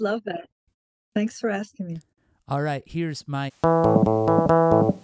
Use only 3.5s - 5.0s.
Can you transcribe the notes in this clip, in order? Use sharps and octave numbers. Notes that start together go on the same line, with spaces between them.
E3
A2
A2
E3
E3
A2